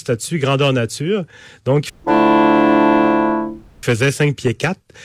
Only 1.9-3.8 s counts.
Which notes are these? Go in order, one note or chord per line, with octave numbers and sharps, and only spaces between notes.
D3 F3 A3 D4 E4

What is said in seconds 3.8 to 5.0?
faisait 5 pieds 4.